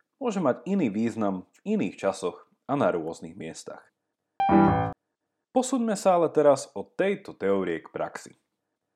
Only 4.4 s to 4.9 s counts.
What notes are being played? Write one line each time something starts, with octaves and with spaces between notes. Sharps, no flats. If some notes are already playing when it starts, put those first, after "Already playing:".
Already playing: G5
G2 E3 G3
A1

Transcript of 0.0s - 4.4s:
môže mať iný význam v iných časoch a na rôznych miestach.